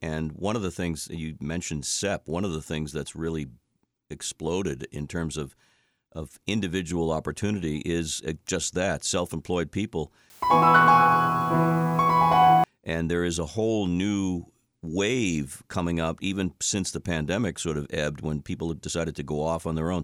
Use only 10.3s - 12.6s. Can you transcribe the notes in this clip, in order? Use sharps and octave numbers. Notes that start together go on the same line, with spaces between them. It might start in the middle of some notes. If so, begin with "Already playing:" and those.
B5
E3 B3 E4 G#5 C#6
B5 E6
C#6 F#6
G#5 C#6
E3 B3 E4
C#6
B5
G#5
F#5 B5
E3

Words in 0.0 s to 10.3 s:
And one of the things you mentioned, SEP, one of the things that's really exploded in terms of of individual opportunity is uh, just that self-employed people.